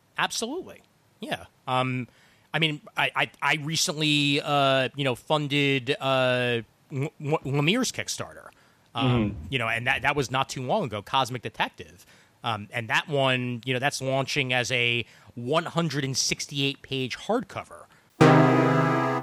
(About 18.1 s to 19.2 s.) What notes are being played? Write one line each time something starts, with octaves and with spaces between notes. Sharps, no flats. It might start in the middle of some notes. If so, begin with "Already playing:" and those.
C3 D#3 B3 E4 G#4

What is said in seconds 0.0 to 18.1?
absolutely, yeah. Um, I mean, I I, I recently uh, you know funded uh, Lemire's Kickstarter, um, you know, and that that was not too long ago. Cosmic Detective, um, and that one, you know, that's launching as a 168 page hardcover,